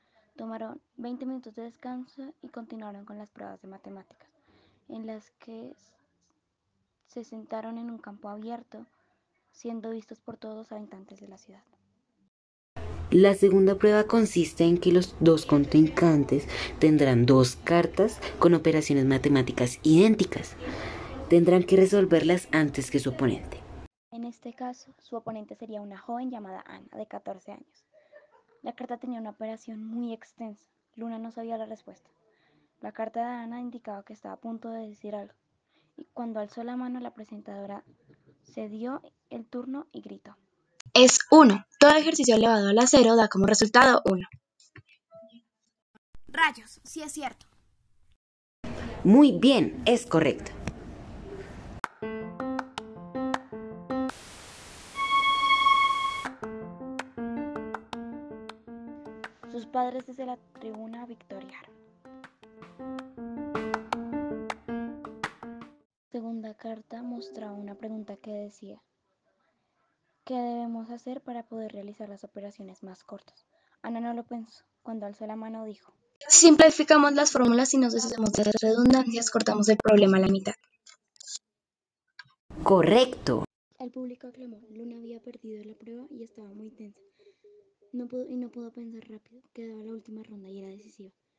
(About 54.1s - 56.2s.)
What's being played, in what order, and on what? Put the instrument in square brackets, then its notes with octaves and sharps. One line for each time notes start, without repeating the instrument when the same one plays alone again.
[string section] C#6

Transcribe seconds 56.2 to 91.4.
Padres desde la tribuna victoriaron. Segunda carta mostraba una pregunta que decía, ¿qué debemos hacer para poder realizar las operaciones más cortas? Ana no lo pensó. Cuando alzó la mano dijo, Si simplificamos las fórmulas y nos deshacemos de las redundancias, cortamos el problema a la mitad. Correcto. El público aclamó. Luna había perdido la prueba y estaba muy tensa. No pudo, y no pudo pensar rápido. Quedaba la última ronda y era decisiva.